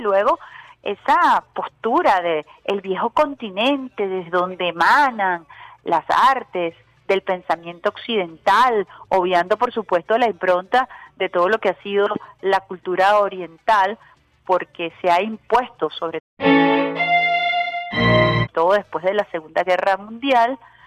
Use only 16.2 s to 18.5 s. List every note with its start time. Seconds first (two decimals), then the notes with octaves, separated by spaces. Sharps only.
16.41 E3 C#4 A4
16.97 F5
17.93 A#1 A#2 D#3 C6 B6